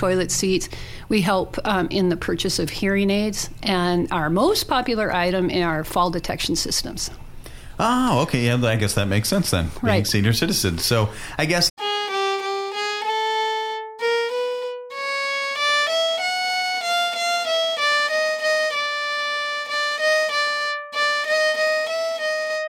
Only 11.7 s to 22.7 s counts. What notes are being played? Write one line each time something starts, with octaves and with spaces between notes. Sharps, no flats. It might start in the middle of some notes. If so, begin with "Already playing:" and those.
G#4
G4
G4
G#4
A4
A#4
B4
C#5
D5
E5
F#5
F5
F5
E5
D5
D#5
D#5
D5
D5
D#5
D5
D5
D#5
D#5
E5
D#5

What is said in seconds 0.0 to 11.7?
toilet seats. We help um, in the purchase of hearing aids, and our most popular item are fall detection systems. Oh, okay. Yeah, I guess that makes sense then. Being right. senior citizens. So I guess